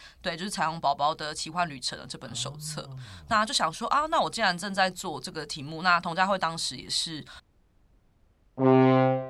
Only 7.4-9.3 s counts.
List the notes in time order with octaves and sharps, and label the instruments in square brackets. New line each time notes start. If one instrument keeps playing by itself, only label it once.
[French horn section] C3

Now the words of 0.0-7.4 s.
对，就是彩虹宝宝的奇幻旅程的这本手册，哦，那就想说啊，那我既然正在做这个题目，那同家会当时也是